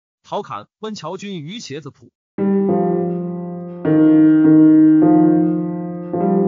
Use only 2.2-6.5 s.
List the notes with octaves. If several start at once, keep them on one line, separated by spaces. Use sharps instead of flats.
G3
F3
D#3
D#3
F3
F3
G3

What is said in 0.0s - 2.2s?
陶侃、温峤军于茄子浦。